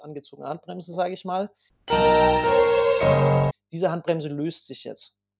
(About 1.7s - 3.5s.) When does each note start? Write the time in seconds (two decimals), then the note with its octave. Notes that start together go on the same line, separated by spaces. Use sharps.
1.88 B1 A#4 G5 A5 A#5 F#7
2.44 A#4 C5 C#5
3.00 F#1 D#5 C#7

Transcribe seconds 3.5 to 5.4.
Diese Handbremse löst sich jetzt.